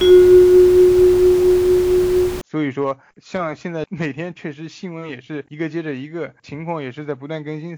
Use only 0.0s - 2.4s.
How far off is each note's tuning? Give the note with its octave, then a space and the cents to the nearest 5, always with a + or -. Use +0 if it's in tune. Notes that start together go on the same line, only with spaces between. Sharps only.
F#4 -35